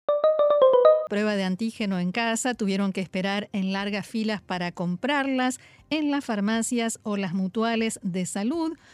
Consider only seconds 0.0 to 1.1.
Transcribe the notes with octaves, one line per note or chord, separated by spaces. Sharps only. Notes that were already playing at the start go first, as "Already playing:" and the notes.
D5
D#5
D5
D5
C5
B4
D#5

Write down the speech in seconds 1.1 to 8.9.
prueba de antígeno en casa tuvieron que esperar en largas filas para comprarlas en las farmacias o las mutuales de salud